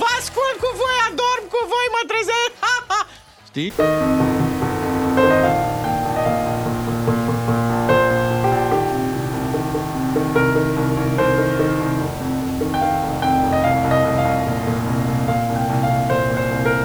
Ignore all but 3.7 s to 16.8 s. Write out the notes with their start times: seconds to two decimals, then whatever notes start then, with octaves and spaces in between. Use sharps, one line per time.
3.79 D#3 D#5
4.00 F2
4.20 G1
4.40 G1
4.62 G1
4.82 F2
5.02 F2
5.17 C5
5.23 D#3
5.31 D#5
5.43 A#1 F5
5.64 A#1
5.84 A#2 G5
6.05 A#1
6.16 D#5
6.25 A#2 F5
6.46 A#1
6.66 A#2
6.87 A#2
7.08 A#2
7.28 A#2
7.48 A#2
7.70 A#1
7.89 A#2 C5
8.11 A#1
8.30 A#1
8.44 G4
8.51 A#1
8.71 D#3 G4
8.92 C3
9.12 C2
9.33 C2
9.54 D#3
9.75 D#3
9.94 C3
10.16 D#3
10.35 C2 A#4
10.56 D#3
10.76 C2
10.97 C2
11.18 C2 C5
11.38 D#3
11.59 D#3
11.80 C2
12.00 F1
12.20 F2
12.41 F1
12.61 D#3
12.74 G5
12.81 D#3 F5
13.03 F1
13.22 F2 G5
13.43 F1
13.53 D#5
13.64 C2 F5
13.84 C2
13.91 D#5
14.05 C2
14.18 F5
14.25 C2
14.47 A#2
14.67 A#2
14.87 C2
15.08 C2
15.28 A#2 F5
15.49 C2
15.56 G5
15.70 C2
15.83 F5
15.90 C2
16.10 A#2 C5
16.30 A#2
16.37 C5
16.51 C2
16.65 A#4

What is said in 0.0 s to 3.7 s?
Vă ascult cu voi, adorm cu voi, mă trezesc! Ha, ha! Știi?